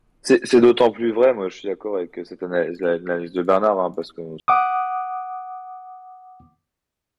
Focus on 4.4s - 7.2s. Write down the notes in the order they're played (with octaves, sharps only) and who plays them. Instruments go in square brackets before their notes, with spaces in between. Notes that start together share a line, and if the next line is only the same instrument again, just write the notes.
[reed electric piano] F#5 D6 D#6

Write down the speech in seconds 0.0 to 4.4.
C'est d'autant plus vrai, moi je suis d'accord avec cette analyse, l'analyse de Bernard, hein, parce que